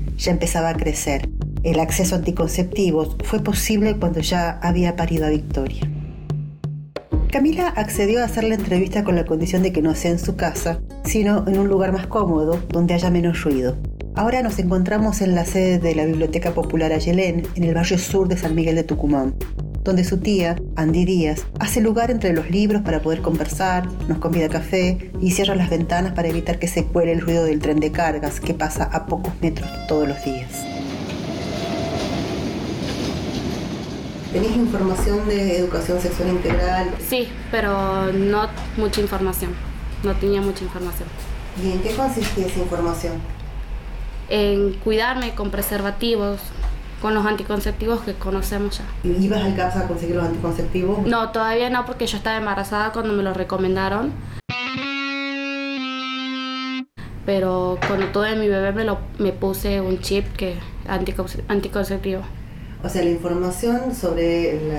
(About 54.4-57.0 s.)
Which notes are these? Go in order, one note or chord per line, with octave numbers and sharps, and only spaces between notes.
B3
C4
C4
C#4
C4